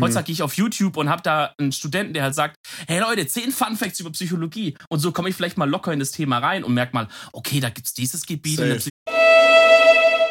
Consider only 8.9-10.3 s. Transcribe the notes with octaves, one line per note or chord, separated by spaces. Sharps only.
E5